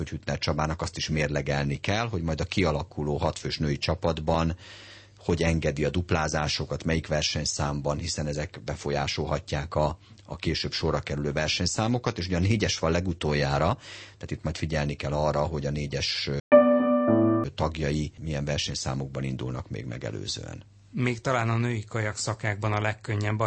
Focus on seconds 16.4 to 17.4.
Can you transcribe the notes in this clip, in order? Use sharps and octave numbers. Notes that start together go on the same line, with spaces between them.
B3 D5
B3
A2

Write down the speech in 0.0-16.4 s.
hogy Hütner Csabának azt is mérlegelni kell, hogy majd a kialakuló hatfős női csapatban hogy engedi a duplázásokat, melyik versenyszámban, hiszen ezek befolyásolhatják a, a később sorra kerülő versenyszámokat, és ugye a négyes van legutoljára, tehát itt majd figyelni kell arra, hogy a négyes